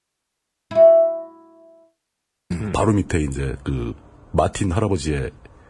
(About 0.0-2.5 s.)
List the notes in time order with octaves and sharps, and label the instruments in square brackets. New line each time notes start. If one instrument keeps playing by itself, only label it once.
[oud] E4 F#4